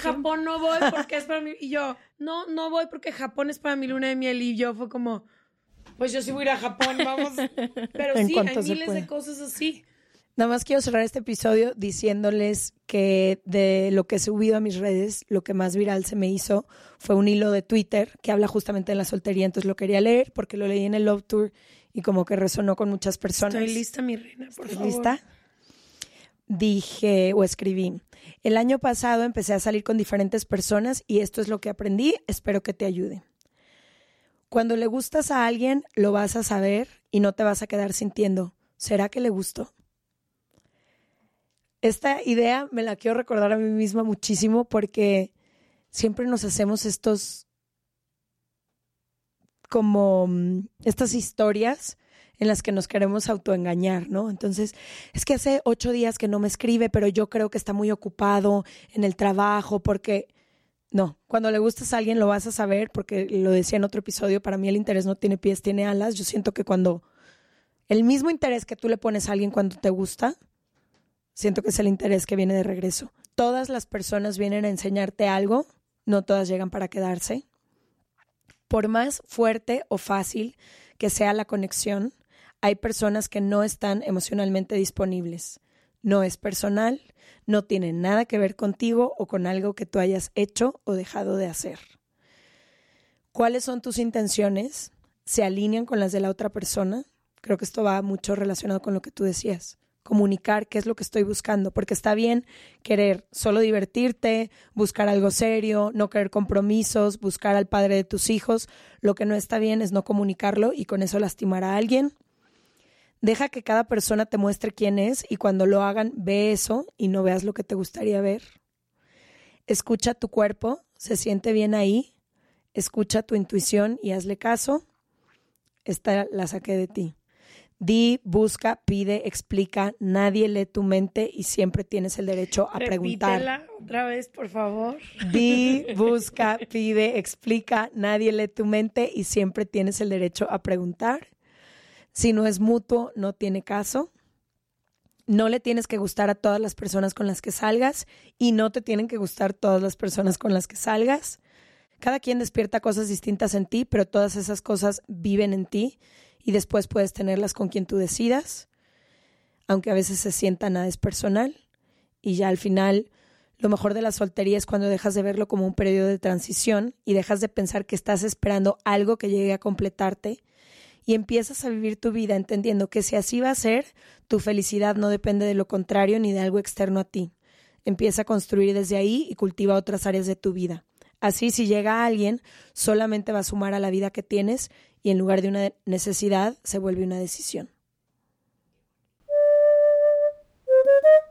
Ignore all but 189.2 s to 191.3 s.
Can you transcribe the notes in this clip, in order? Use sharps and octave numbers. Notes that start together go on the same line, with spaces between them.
D5
C5
C#5
D#5